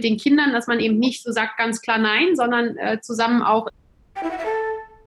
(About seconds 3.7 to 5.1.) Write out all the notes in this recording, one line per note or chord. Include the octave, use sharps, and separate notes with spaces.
G5
E4
F#5
E5
A4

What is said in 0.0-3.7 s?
den Kindern, dass man eben nicht so sagt ganz klar nein, sondern äh, zusammen auch